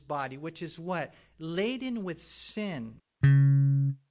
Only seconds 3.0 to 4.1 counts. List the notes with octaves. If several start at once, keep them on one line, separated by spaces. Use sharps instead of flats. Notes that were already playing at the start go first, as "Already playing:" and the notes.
C#3